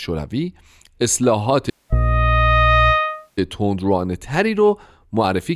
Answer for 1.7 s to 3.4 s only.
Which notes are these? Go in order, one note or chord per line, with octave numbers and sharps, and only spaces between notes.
A#1 D#5